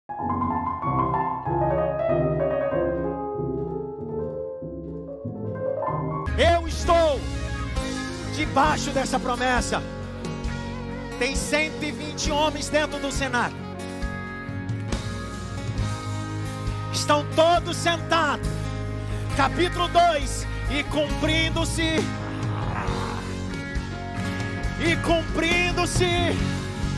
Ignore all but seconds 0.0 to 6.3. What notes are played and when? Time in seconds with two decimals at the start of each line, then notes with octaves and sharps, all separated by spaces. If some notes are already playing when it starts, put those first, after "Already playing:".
0.09 G#5
0.19 F#1 E2 C#3 E3 A5
0.29 C6
0.41 C6
0.50 A5
0.66 C6
0.82 C2 C3 E3 C#6
0.99 C6
1.14 A5
1.45 C#2 C#3 E3 G#5
1.61 D#5
1.70 C#5
1.78 D#5
1.99 E5
2.08 C#2 C3 D#3 D#5
2.40 C#5
2.50 D#5
2.61 C#5
2.71 C#2 C#3 E3 C5
3.04 G#4
3.34 C#2 C3 E3
3.57 G#4
3.67 A4
3.98 D#2 D#3 G#4
4.09 A4
4.19 C5
4.30 C5
4.61 C#2 C#3 E3
4.88 A4
4.93 C5
5.08 C#5
5.24 A1 G#2 E3
5.35 A4
5.44 C5
5.55 C5
5.66 C#5
5.77 D#5
5.82 A5
5.86 C2 C3 D#3 C6
6.11 C#6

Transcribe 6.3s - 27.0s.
Eu estou debaixo dessa promessa. Tem 120 homens dentro do Senado. Estão todos sentados. Capítulo 2. E cumprindo-se. E cumprindo-se.